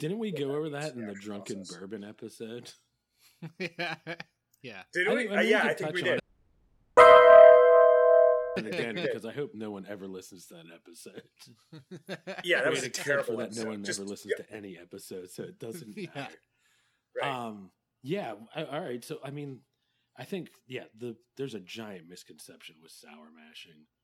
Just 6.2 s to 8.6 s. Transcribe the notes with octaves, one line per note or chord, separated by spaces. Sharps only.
B4 D#5 E5 C6 G6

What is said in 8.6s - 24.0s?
on it again because I hope no one ever listens to that episode. Yeah, that I was mean, a except terrible for that episode. no one Just- ever listens yeah, to any episode, so it doesn't Yeah. matter. right. Um, yeah. I, all right. So, I mean, I think yeah, the there's a giant misconception with sour mashing.